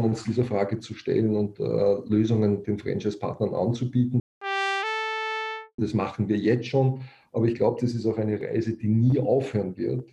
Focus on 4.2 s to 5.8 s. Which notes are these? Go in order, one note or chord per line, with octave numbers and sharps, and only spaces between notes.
G4
A4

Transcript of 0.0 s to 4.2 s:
uns dieser Frage zu stellen und äh, Lösungen den Franchise-Partnern anzubieten.